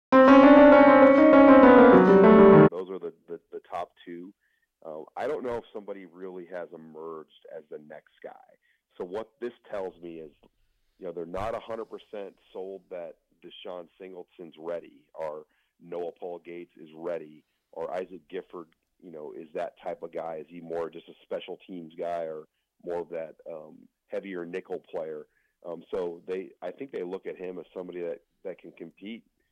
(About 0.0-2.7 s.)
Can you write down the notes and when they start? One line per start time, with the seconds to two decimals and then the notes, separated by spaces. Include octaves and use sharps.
0.12 C4
0.28 C#4
0.43 D4
0.57 D4
0.72 C#4
0.88 C4
1.02 C#4
1.18 D#4
1.33 C#4
1.48 C4
1.63 B3
1.78 A#3
1.93 F#3
2.08 G3
2.23 A3
2.38 G3
2.53 D#3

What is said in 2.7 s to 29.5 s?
Those are the the, the top two. Uh, I don't know if somebody really has emerged as the next guy. So what this tells me is, you know, they're not 100% sold that DeShon Singleton's ready, or Noa Pola-Gates is ready, or Isaac Gifford, you know, is that type of guy. Is he more just a special teams guy, or more of that um, heavier nickel player? Um, so they, I think they look at him as somebody that that can compete